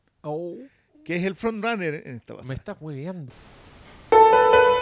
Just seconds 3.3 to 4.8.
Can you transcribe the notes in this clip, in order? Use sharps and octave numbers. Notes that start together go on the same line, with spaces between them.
A4
B4
B4